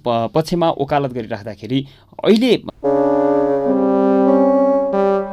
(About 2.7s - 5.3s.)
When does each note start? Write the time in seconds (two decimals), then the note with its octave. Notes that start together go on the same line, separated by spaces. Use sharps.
2.84 C#3 D4
3.67 G3 C4
4.27 C#4
4.93 G3